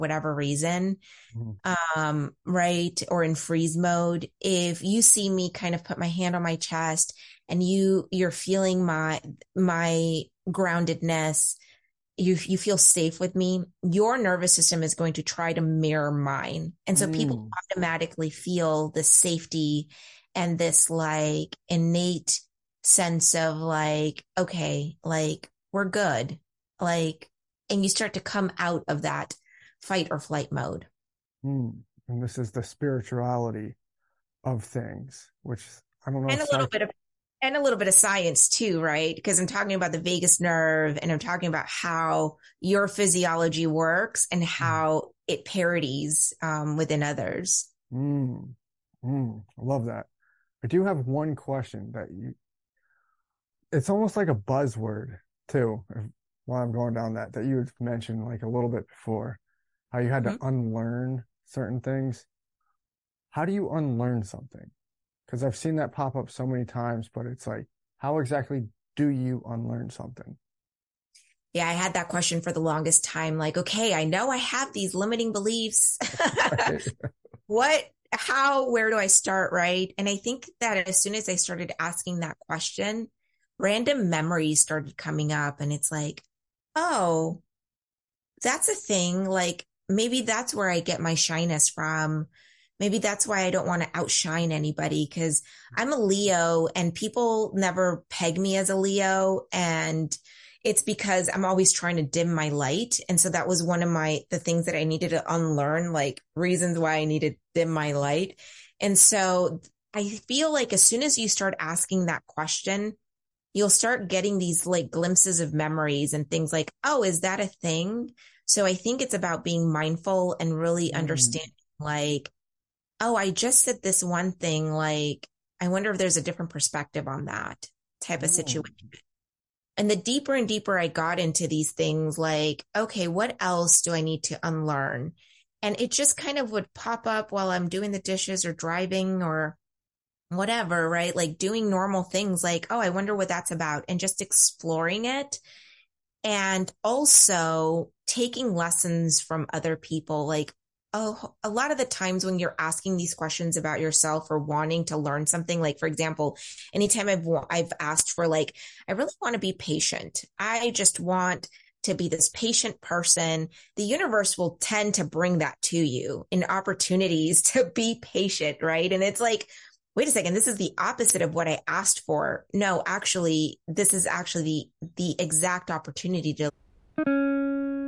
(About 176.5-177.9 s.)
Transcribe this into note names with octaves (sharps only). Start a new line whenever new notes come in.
D#4
C#4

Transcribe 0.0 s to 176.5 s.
whatever reason, mm-hmm. um, right. Or in freeze mode, if you see me kind of put my hand on my chest and you, you're feeling my, my groundedness, you, you feel safe with me, your nervous system is going to try to mirror mine. And so mm. people automatically feel the safety and this like innate sense of like, okay, like we're good like, and you start to come out of that fight or flight mode. Mm. And this is the spirituality of things, which I don't know. And a little bit of, and a little bit of science too, right? Because I'm talking about the vagus nerve and I'm talking about how your physiology works and hmm. how it parodies um, within others. Mm. Mm. I love that. I do have one question that you, it's almost like a buzzword too, while I'm going down that, that you had mentioned like a little bit before, how you had mm-hmm. to unlearn certain things. How do you unlearn something? Cause I've seen that pop up so many times, but it's like, how exactly do you unlearn something? Yeah, I had that question for the longest time. Like, okay, I know I have these limiting beliefs. what, how, where do I start? Right. And I think that as soon as I started asking that question, random memories started coming up and it's like, oh, that's a thing. Like maybe that's where I get my shyness from. Maybe that's why I don't want to outshine anybody because I'm a Leo and people never peg me as a Leo. And it's because I'm always trying to dim my light. And so that was one of my, the things that I needed to unlearn, like reasons why I needed to dim my light. And so I feel like as soon as you start asking that question, you'll start getting these like glimpses of memories and things like, Oh, is that a thing? So I think it's about being mindful and really mm. understanding like, Oh, I just said this one thing. Like, I wonder if there's a different perspective on that type of mm. situation. And the deeper and deeper I got into these things, like, okay, what else do I need to unlearn? And it just kind of would pop up while I'm doing the dishes or driving or whatever, right? Like doing normal things like, oh, I wonder what that's about and just exploring it. And also taking lessons from other people. Like, oh, a lot of the times when you're asking these questions about yourself or wanting to learn something, like, for example, anytime I've, I've asked for like, I really want to be patient. I just want to be this patient person, the universe will tend to bring that to you in opportunities to be patient, right? And it's like, wait a second, this is the opposite of what I asked for. No, actually, this is actually the, the exact opportunity to